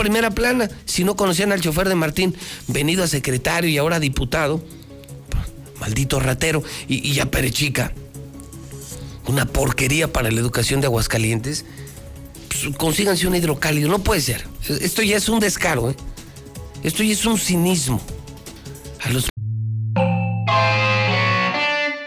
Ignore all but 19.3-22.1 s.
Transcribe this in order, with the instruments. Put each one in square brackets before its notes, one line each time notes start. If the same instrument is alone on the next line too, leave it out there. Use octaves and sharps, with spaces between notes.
[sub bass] A2
[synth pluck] F3 G5 E7
[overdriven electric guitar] G#4 C5 [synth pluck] E5 C6
[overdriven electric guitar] F#3 B3
D4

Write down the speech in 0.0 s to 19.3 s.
primera plana. Si no conocían al chofer de Martín, venido a secretario y ahora diputado, maldito ratero, y, y a Perechica, una porquería para la educación de Aguascalientes, pues, consíganse un hidrocálido. No puede ser. Esto ya es un descaro, ¿eh? Esto ya es un cinismo. A los